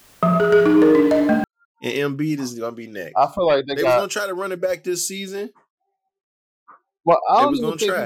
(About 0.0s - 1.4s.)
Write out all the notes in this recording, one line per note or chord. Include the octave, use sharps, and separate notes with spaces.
F3
G#4
G#4
D#4
A#4
D4
D#5
A3